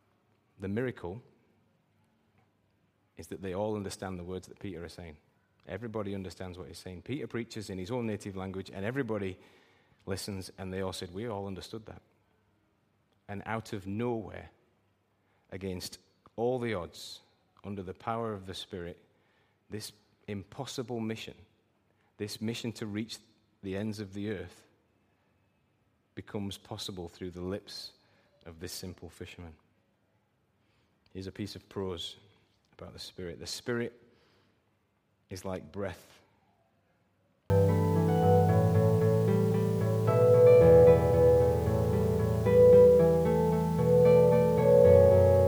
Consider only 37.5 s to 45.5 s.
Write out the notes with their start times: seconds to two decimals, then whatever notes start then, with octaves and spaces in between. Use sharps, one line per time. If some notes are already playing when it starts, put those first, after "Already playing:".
Already playing: G2 E3 G5 A5
37.68 A3 B5
37.95 E3
38.08 F#5
38.22 G2
38.48 A2
38.74 A2
39.01 A2
39.28 G3
39.54 G3
39.80 A2
40.07 B2 E5
40.34 B2
40.46 D5
40.61 E2
40.86 E2 B4
41.13 E2
41.40 A3
41.66 A2
41.93 G3
42.19 A2
42.45 G3 B4
42.72 G3
42.99 E3
43.25 A3
43.52 A3
43.78 B2
44.04 A3 D5
44.31 A3 D5
44.57 B2 C#5
44.84 F#2 C#5
45.11 F#2